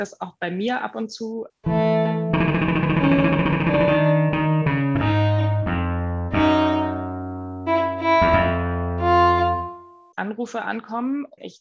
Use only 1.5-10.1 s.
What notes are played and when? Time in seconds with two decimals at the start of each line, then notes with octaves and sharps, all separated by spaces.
1.66 E3 A3
2.33 D#3
2.40 E3
2.48 D#3
2.54 E3
2.61 D#3
2.68 E3
2.75 D#3
2.83 E3
2.89 D#3
2.96 E3
3.00 D#3 C#4
3.11 E3
3.18 D#3
3.24 E3
3.32 D#3
3.39 E3
3.45 D#3
3.52 E3
3.60 D#3
3.66 E3 D4
3.74 D#3
3.80 E3
3.88 D#3
4.33 D#3
4.66 C#3
4.95 A2
5.00 G#2 D#4
5.66 F2
6.33 F#2 D#4
7.67 E4
8.00 E4
8.21 E2
8.33 F2
9.00 F4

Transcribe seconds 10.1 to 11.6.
Anrufe ankommen. Ich